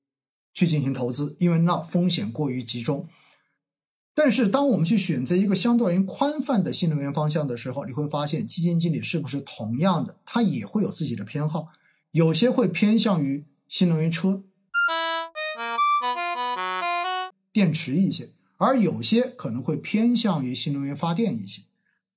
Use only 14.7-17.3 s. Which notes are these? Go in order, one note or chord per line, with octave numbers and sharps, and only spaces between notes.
F6
E4
D#5
A#3
D6
B3
F4
B3
F#3
F4
F#4